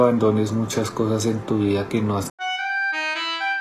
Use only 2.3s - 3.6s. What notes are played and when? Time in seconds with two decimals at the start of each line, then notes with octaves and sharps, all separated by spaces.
2.40 F#5
2.58 G5
2.93 D#4
3.16 E4
3.40 G5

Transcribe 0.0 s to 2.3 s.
abandones muchas cosas en tu vida que no has